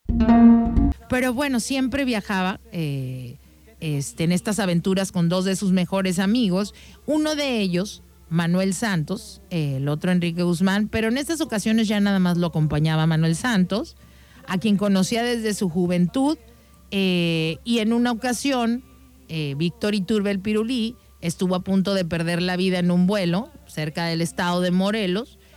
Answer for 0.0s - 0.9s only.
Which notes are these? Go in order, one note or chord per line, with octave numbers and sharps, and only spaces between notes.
A#3
A3
A#3
C#4
C#4